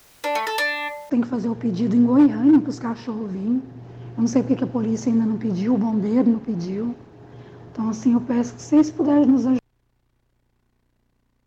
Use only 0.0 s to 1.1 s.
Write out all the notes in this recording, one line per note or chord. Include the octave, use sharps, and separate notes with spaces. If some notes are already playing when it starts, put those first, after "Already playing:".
D4
A3
A4
D4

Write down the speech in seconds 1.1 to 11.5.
tem que fazer o pedido em Goiânia para os cachorros virem. Eu não sei porque que a polícia ainda não pediu, o bombeiro não pediu. Então, assim, eu peço que vocês puderem nos ajudar.